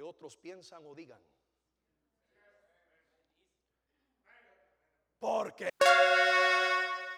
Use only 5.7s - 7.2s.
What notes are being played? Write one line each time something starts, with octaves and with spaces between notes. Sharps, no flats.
F#4 C#5 F5